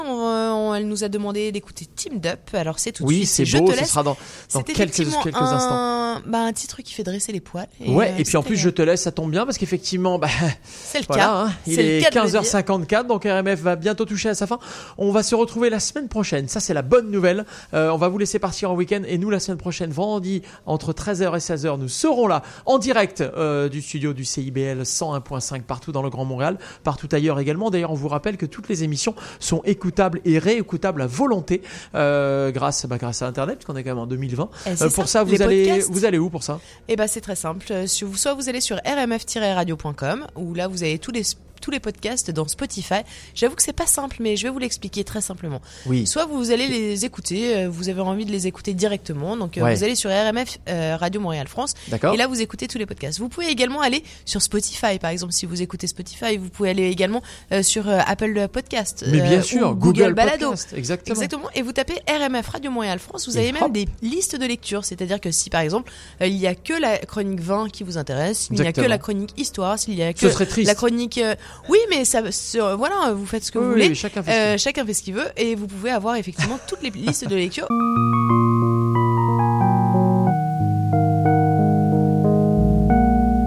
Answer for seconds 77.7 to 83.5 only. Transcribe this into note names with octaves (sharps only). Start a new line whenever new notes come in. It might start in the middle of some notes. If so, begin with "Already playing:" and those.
Already playing: A#3 D6
D#6
A#2 D#6
C#6
A#2 C6
A#2
A#2 B5
A#5
A#3
G#5
F#3 G5
F#3
D#3 F#5
G#2
D#3 F5
D#3 F#5
G#3
D#3
G#3
A#1
A#3 F#5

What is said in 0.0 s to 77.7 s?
on- on- elle nous a demandé d'écouter Team Up. Alors c'est tout de Oui, suite. c'est Je beau, te ce sera dans- dans C'est quelques- un, instants. Bah, un petit truc qui fait dresser les poils. ouais, euh, et puis en plus je te laisse, ça tombe bien parce qu'effectivement bah, C'est le voilà, cas. hein, il est dire. 15h54 donc RMF va bientôt toucher à sa fin. On va se retrouver la semaine prochaine, ça c'est la bonne nouvelle. Euh, on va vous laisser partir en week-end et nous la semaine prochaine vendredi entre 13h et 16h nous serons là en direct euh, du studio du CIBL 101.5 partout dans le Grand Montréal, partout ailleurs également. D'ailleurs on vous rappelle que toutes les émissions sont écoutables et réécoutables à volonté euh, grâce bah, grâce à internet puisqu'on est quand même en 2020. Eh, Euh, pour ça, ça vous les allez podcasts. vous allez où pour ça? Eh ben c'est très simple. Euh, sur- Soit vous allez sur rmf-radio.com où là vous avez tous les tous les podcasts dans Spotify. J'avoue que c'est pas simple, mais je vais vous l'expliquer très simplement. Oui. Soit vous allez les écouter, euh, vous avez envie de les écouter directement, donc euh, Ouais. vous allez sur RMF euh, Radio Montréal France. D'accord. Et là vous écoutez tous les podcasts. Vous pouvez également aller sur Spotify, par exemple, si vous écoutez Spotify, vous pouvez aller également euh, sur euh, Apple Podcast. Mais bien sûr, Google Google Balado. Podcast, exactement. Exactement. Et vous tapez RMF Radio Montréal France, vous Et avez même hop. des listes de lecture. C'est-à-dire que si par exemple il y a que la chronique 20 qui vous intéresse, il n'y a que la chronique histoire, s'il y a que la chronique, oui, mais ça, ce- voilà, vous faites ce que Oui, vous oui, voulez. chacun fait ce qu'il Euh, veut. chacun fait ce qu'il veut et vous pouvez avoir effectivement toutes les listes de lecture.